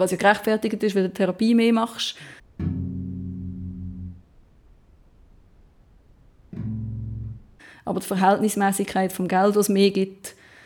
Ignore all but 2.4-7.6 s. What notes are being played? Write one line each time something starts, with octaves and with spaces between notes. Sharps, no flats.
F1 F#2
C2 A2